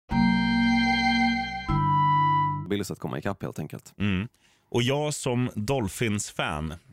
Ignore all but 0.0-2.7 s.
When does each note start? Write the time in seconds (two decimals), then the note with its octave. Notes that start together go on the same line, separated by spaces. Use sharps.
0.11 C2 F#3 A#3 G5 C7
1.69 G2 D3 E4 B5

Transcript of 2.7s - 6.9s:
Bills att komma ikapp helt enkelt. Mm. Och jag som Dolphins-fan